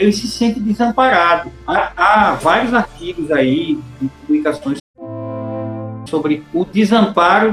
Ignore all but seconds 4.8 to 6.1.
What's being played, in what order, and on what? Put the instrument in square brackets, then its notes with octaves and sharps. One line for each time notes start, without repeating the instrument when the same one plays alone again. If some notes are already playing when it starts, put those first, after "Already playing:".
[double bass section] A2 C4 [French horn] E4